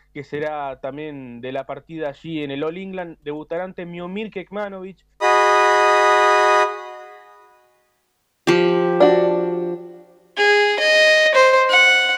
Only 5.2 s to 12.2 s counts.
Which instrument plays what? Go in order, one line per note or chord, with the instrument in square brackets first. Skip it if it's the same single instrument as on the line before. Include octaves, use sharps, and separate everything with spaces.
[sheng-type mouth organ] F#4 G#4 D#5 B5 D#6
[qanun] F3 G4
[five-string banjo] D4 F#4
[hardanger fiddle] G#4
D#5
C5
F#5